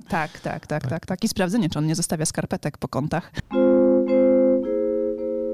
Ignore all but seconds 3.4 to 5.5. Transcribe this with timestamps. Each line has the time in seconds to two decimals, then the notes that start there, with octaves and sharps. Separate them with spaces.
3.51 G#3 C4 F4 C5
4.07 G#3 C4 F4 C5
4.63 A#3 E4 G#4 C5
5.18 A#3 E4 G#4 C5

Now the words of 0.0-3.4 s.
Tak, tak, tak, tak, tak, tak. I sprawdzenie, czy on nie zostawia skarpetek po kątach.